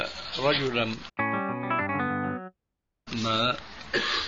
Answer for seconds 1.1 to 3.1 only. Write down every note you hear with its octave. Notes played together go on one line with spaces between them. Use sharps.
A2 C#4
G3
B2
G3
E4
G2 D4
C#4
D3
B3
G2
F#3